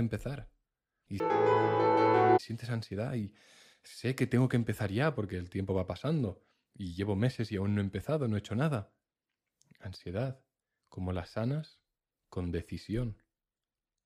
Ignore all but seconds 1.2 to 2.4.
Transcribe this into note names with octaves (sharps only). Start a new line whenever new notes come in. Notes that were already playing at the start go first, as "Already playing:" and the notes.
Already playing: E3 A4
A2 G#4
A2 B4
E3
E3 A4
A2 A4
A2 F#4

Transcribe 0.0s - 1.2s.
empezar. Y